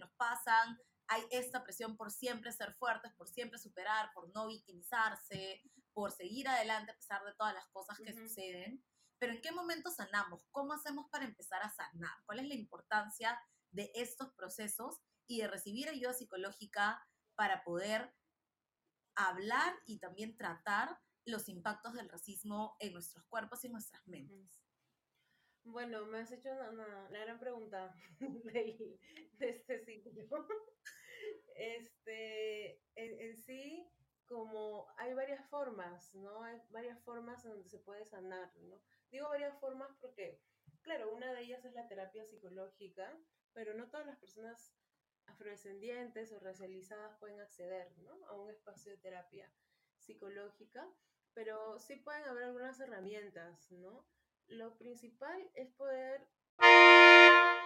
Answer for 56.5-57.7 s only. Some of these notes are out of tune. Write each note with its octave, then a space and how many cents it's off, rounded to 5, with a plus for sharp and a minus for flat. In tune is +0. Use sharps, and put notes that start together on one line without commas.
F4 +0 A#4 +0 D#5 -25